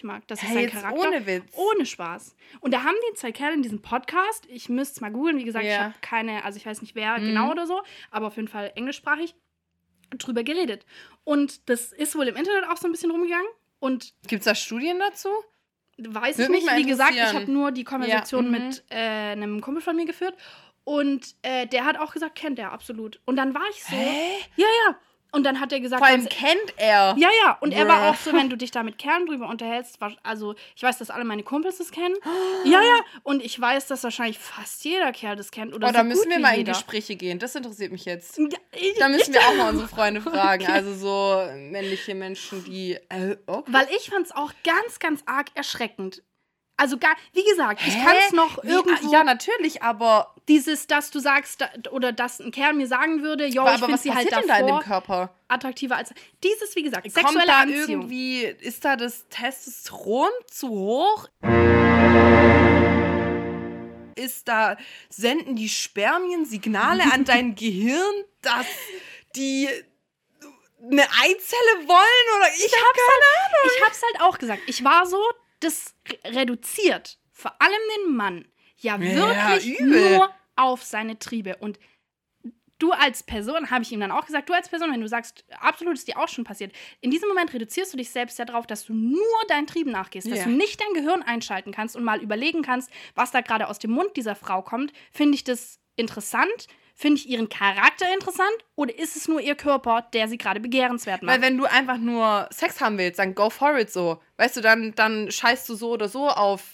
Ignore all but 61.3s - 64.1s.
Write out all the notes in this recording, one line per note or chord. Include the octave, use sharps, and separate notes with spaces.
F2 A#2 D4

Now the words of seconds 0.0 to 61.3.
mag. Das ist Hey, sein Charakter. ohne Witz. Ohne Spaß. Und da haben die zwei Kerle in diesem Podcast, ich müsste es mal googeln, wie gesagt, ich Ja. habe keine, also ich weiß nicht wer Mhm. genau oder so, aber auf jeden Fall englischsprachig, drüber geredet. Und das ist wohl im Internet auch so ein bisschen rumgegangen. Und Gibt's da Studien dazu? Weiß Würde ich nicht. Wie gesagt, ich habe nur die Konversation Ja, mhm. mit äh, einem Kumpel von mir geführt. Und äh, der hat auch gesagt, kennt er absolut. Und dann war ich so. Ja, ja. Und dann hat er gesagt, Vor allem kennt er. ja, ja. Und er war auch so, wenn du dich da mit Kerlen drüber unterhältst, war, also ich weiß, dass alle meine Kumpels das kennen. Ja, ja. Und ich weiß, dass wahrscheinlich fast jeder Kerl das kennt. Oder Oh, so da müssen wir mal in jeder. Gespräche gehen. Das interessiert mich jetzt. Ja, ich- Da müssen wir auch mal unsere Freunde fragen. Okay. Also so männliche Menschen, die. Äh, okay. Weil ich fand es auch ganz, ganz arg erschreckend. Also, gar, wie gesagt, ich kann es noch Wie? irgendwo. Ja, natürlich, aber. dieses, dass du sagst, da, oder dass ein Kerl mir sagen würde, jo, ich aber finde was sie halt denn da in dem davor Körper? attraktiver als. Dieses, wie gesagt, Kommt sexuelle da Anziehung. irgendwie, ist da das Testosteron zu hoch?